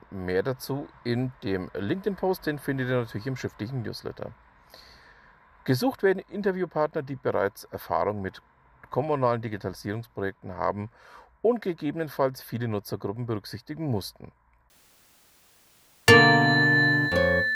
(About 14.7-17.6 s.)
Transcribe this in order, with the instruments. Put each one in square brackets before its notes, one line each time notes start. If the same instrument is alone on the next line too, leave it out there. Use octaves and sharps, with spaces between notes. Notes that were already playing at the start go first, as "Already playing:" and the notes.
[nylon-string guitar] B2 D3 A#4 [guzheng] A#3 [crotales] A6
[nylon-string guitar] F2 C#5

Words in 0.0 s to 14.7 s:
Mehr dazu in dem LinkedIn-Post, den findet ihr natürlich im schriftlichen Newsletter. Gesucht werden Interviewpartner, die bereits Erfahrung mit kommunalen Digitalisierungsprojekten haben und gegebenenfalls viele Nutzergruppen berücksichtigen mussten.